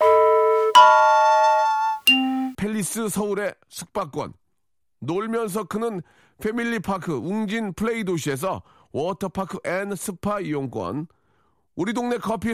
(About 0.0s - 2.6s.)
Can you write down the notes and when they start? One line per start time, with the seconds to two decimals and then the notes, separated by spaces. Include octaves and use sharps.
0.01 A4 D#5 B5
0.75 D#5 A5 B5 C#6 F6
2.07 C4 F7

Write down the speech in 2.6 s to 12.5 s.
팰리스 서울의 숙박권, 놀면서 크는 패밀리파크 웅진 플레이 도시에서 워터파크 and 스파 이용권, 우리 동네 커피